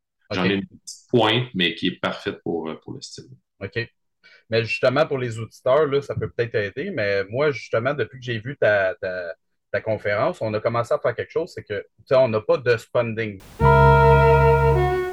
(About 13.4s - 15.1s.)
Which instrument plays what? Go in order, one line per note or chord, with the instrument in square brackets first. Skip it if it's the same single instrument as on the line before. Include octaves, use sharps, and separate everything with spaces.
[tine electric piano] C#2 C#3 B5 [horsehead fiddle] A#4 E5
[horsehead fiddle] F#4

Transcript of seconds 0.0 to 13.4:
J'en ai une petite pointe, mais qui est parfaite pour, pour le style. OK. Mais justement, pour les auditeurs, là, ça peut peut-être aider, mais moi, justement, depuis que j'ai vu ta, ta, ta conférence, on a commencé à faire quelque chose, c'est que on n'a pas de spunding